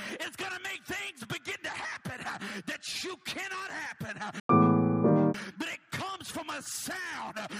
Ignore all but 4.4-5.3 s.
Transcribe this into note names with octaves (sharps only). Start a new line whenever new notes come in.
A2 E3 G#3 B3 D6
D#3 G3 A#3